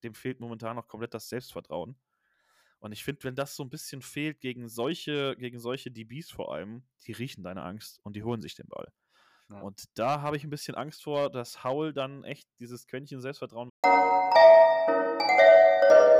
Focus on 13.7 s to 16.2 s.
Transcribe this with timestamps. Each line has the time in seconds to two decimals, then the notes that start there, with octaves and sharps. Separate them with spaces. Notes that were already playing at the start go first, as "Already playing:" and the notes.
13.84 C#4 F#4 A#4 C#5 F#5 A#5
14.32 A#5
14.35 E5 G#5
14.88 C#4 E4 A#4 C#5
15.20 G#5
15.29 F#5
15.38 C#5 E5
15.82 C#5
15.90 E4 G#4 B4 D#5